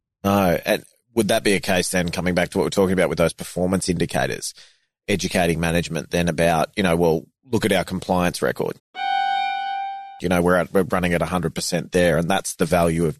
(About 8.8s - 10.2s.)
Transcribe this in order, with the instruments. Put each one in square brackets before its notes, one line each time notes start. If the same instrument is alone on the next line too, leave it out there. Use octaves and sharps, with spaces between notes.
[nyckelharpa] F#5 G5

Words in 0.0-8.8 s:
No. And would that be a case then coming back to what we're talking about with those performance indicators, educating management then about, you know, well, look at our compliance record.